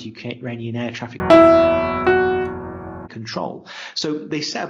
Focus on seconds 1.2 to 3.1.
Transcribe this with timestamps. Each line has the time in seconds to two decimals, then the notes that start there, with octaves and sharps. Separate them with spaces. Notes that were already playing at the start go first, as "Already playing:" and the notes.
Already playing: F#1 E2 B2 F#3
1.30 E4
2.07 F#4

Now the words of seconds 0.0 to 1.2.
Ukrainian air traffic